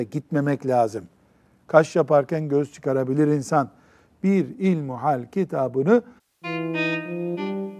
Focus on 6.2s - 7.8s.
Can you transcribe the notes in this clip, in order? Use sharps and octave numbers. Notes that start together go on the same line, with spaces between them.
E3 F4
D#4
F3
G3 D4